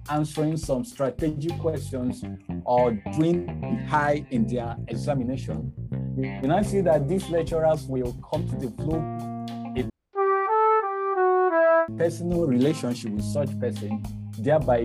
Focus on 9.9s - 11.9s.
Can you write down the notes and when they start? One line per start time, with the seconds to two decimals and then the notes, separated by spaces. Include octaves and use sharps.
10.14 G4
10.48 A4
10.82 G4
11.15 F#4
11.49 E4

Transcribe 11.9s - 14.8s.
personal relationship with such person, thereby